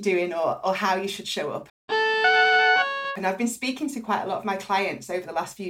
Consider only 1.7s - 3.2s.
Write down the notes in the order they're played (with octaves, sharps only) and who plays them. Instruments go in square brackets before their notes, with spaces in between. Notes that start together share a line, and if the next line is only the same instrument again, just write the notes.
[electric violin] A4 A5
[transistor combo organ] F#5
[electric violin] C#5